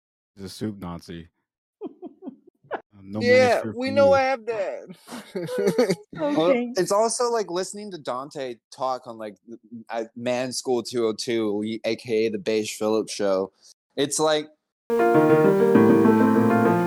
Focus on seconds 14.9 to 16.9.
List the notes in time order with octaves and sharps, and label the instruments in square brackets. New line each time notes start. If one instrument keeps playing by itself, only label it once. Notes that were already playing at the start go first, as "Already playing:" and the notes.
Already playing: [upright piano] A#3
F4
D#3
D#3
G3
A#3
A2
A2
A3
C4
A#2
F4
F3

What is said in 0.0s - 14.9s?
He's a soup Nazi. No yeah we know you. i have that Okay. it's also like listening to Dante talk on like at Man School 202, aka the Beige Phillips show. It's like